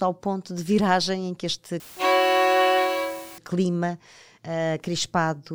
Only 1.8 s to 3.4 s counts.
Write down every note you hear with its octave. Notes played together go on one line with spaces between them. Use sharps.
E4 F#4 C#5